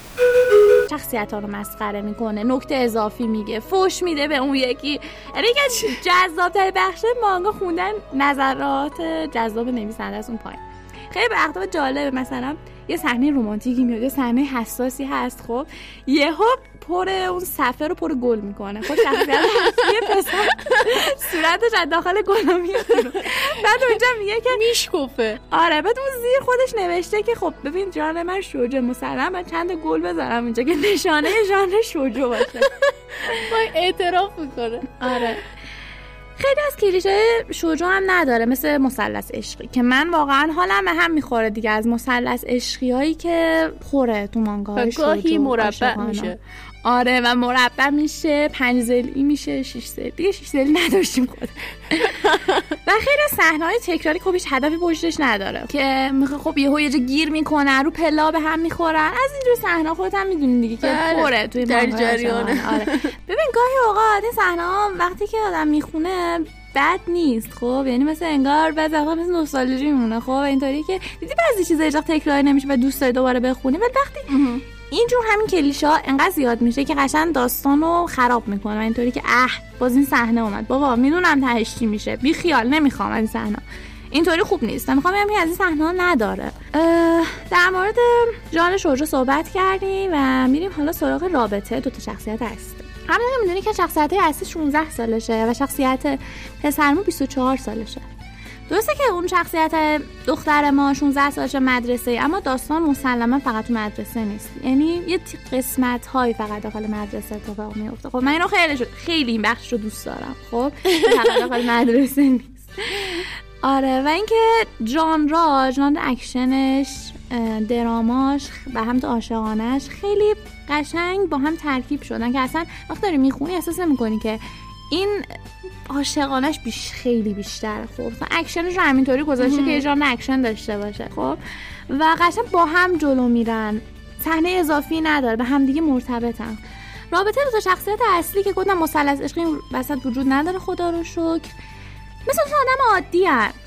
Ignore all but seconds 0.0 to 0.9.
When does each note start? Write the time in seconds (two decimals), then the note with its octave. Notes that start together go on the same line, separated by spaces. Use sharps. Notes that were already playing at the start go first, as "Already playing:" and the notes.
0.19 B4
0.33 B4
0.49 G#4
0.68 B4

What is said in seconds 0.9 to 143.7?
شخصیت ها رو مسخره می‌کنه نکته اضافی میگه فوش میده به اون یکی. یعنی از جذاب بخش مانگا خوندن نظرات جذاب نویسنده از اون پایین. خیلی به اقدام جالبه. مثلا یه صحنه رمانتیکی میاد یه صحنه حساسی هست خب. یهو پر اون صفحه رو پر گل می‌کنه. خب شخصیت اصلی پسر صورتش از داخل گلا میاد. بعد اونجا میگه که میشکفه آره بعد اون زیر خودش نوشته که خب ببین جان من شوجه مسلم من چند گل بذارم اینجا که نشانه ژانر شوجو باشه. اعتراف می‌کنه. آره. خیلی از کلیشه شوجو هم نداره مثل مثلث عشقی که من واقعا حالم به هم می‌خوره دیگه از مثلث عشقی هایی که خوره تو مانگا گاهی مربع میشه. آره و مربع میشه پنج زلی میشه شیش زلی. دیگه شیش زلی نداشتیم خود. و خیلی صحنه های تکراری خب هیچ هدفی پشتش نداره. که خب یهو یه جا گیر می‌کنن رو پلا به هم می‌خورن از اینجور صحنه خودت هم می‌دونی دیگه که بله، خوره توی در جریانه. آره. ببین گاهی اوقات این صحنه وقتی که آدم می‌خونه بد نیست خب؟ یعنی مثل انگار بعضی وقتا مثل نوستالژی میمونه خب؟ اینطوری که دیدی بعضی چیزا هیچ وقت تکرار نمیشه و دوست داری دوباره بخونی ولی وقتی اینجور همین کلیشه ها انقدر زیاد میشه که قشنگ داستان رو خراب می‌کنه اینطوری که اه باز این صحنه اومد. بابا می‌دونم تهش چی میشه. بی خیال نمی‌خوام این صحنه. اینطوری خوب نیست. می‌خوام بگم که از این صحنه نداره. در مورد ژانر شوجو صحبت کردیم و میریم حالا سراغ رابطه دو تا شخصیت اصلی همین می‌دونی که شخصیت اصلی 16 سالشه و شخصیت پسرمو 24 سالشه. درسته که اون شخصیت دختر ما 16 سالشه مدرسه اما داستان مسلما فقط تو مدرسه نیست. یعنی یه قسمت های فقط داخل مدرسه اتفاق میفته خب من اینو خیلی شد خیلی این بخش رو دوست دارم. خب فقط داخل مدرسه نیست. آره و اینکه ژانرا ژانر اکشنش دراماش و هم تو عاشقانش خیلی قشنگ با هم ترکیب شدن که اصلا وقتی داری می‌خونی احساس نمی‌کنی که این عاشقانش بیش خیلی بیشتر خب مثلا اکشنش رو همینطوری گذاشته که یه اکشن داشته باشه خب؟ و قشنگ با هم جلو میرن. صحنه اضافی نداره به همدیگه مرتبطن. رابطه دو شخصیت اصلی که گفتم مثلث عشقی وسط وجود نداره خدا رو شکر. مثل تو آدم عادی هن.